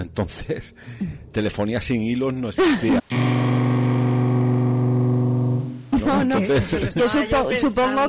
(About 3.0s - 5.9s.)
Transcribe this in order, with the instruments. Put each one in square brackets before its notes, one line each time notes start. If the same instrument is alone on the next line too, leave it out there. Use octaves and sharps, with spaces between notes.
[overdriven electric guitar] B2 D3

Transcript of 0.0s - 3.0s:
entonces, telefonía sin hilos no existía,